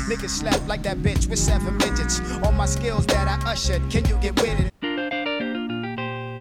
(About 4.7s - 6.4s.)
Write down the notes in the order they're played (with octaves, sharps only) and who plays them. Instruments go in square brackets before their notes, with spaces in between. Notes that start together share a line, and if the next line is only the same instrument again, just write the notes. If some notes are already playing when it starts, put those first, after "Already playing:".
[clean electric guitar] D4 F4 A#4
C5 F5
D4 C5 F5
A#4 D5
A#3 G4 C5
F4
A#2 F4
G4
A#2 G4 C5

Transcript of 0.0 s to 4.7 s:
Niggas slept like that bitch with seven midgets. All my skills that I ushered, can you get with it?